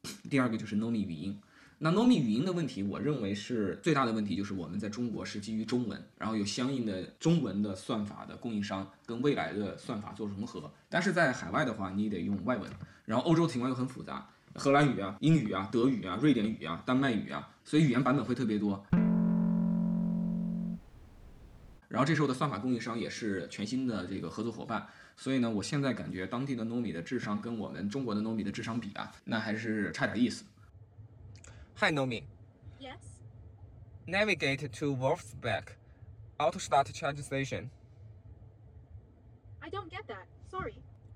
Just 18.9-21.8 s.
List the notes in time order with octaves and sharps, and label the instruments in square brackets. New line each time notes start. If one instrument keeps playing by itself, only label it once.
[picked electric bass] F3 A3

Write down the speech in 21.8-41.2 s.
然后这时候的算法供应商也是全新的这个合作伙伴，所以呢，我现在感觉当地的 Nomi 的智商跟我们中国的 Nomi 的智商比啊，那还是差点意思。Hi Nomi. Yes. Navigate to Wolfsbeck. Auto start charging station. I don't get that. Sorry.